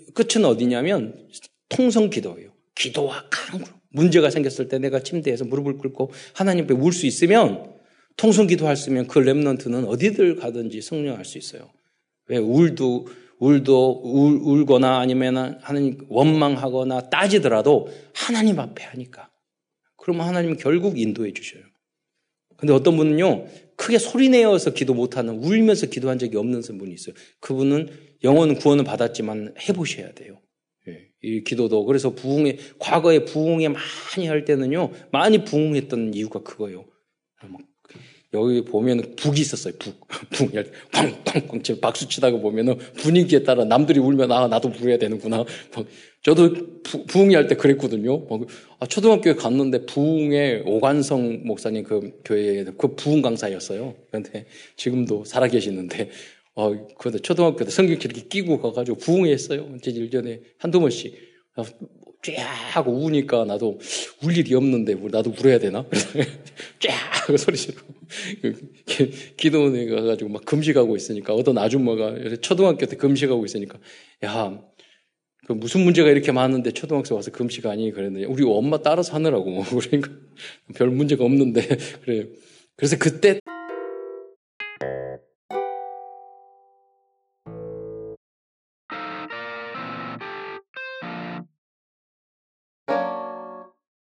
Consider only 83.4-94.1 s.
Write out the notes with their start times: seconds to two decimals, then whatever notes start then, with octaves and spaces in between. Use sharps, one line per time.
83.46 E4 F#4 F5 C6 F6 A#6
83.69 F4 G4 A#4 B4 E5
84.60 G#4
84.81 C2
85.50 G4 B4 F#5
87.46 A1
88.92 D#4 A4 C5 F5
89.30 A#4 D5
89.75 A#2 E3 B3 C4
90.21 G4 A4
90.77 C5
91.02 D3 F3 A#3 D4
92.88 F#3 A#3 C#4 D4 A#4